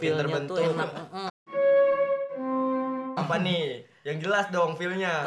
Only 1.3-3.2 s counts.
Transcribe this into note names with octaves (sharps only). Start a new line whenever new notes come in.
C#5
C4 C5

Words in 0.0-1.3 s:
Feel-nya Terbentuk. tuh enak, mm.